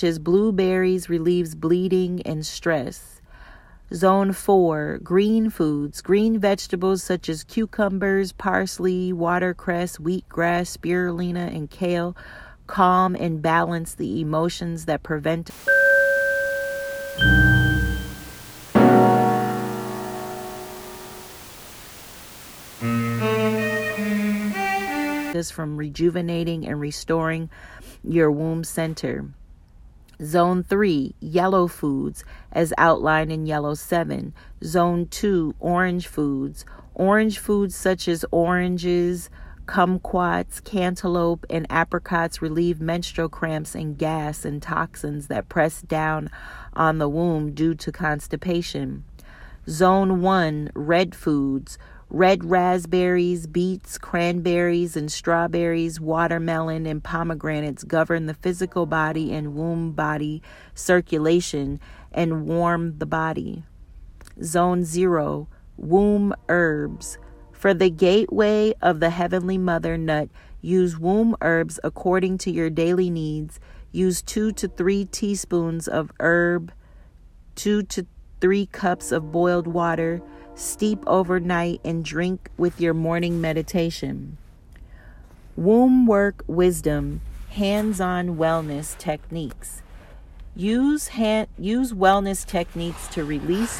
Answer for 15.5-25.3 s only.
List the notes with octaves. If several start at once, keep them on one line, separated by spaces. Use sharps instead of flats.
C#5 G6
B1 G2 D#3 G6 G7
G#1 B2 A#3 C#4 F#4
A#2
A3
D#5
G#3
G4
D4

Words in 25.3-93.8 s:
us from rejuvenating and restoring your womb center. Zone 3, yellow foods, as outlined in Yellow 7. Zone 2, orange foods. Orange foods such as oranges, kumquats, cantaloupe, and apricots relieve menstrual cramps and gas and toxins that press down on the womb due to constipation. Zone 1, red foods. Red raspberries, beets, cranberries, and strawberries, watermelon, and pomegranates govern the physical body and womb body circulation and warm the body. Zone 0 Womb herbs. For the gateway of the Heavenly Mother Nut, use womb herbs according to your daily needs. Use two to three teaspoons of herb, two to three cups of boiled water steep overnight, and drink with your morning meditation. Womb work wisdom, hands on wellness techniques. Use, hand, use wellness techniques to release